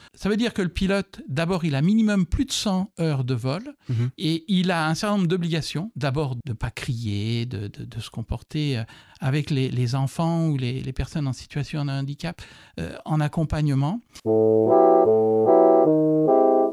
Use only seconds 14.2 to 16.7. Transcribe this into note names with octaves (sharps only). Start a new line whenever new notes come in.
A2
F#3 B3 E4 G4
A2
F#3 B3 E4 G4
D#3
G#3 C4 E4 G4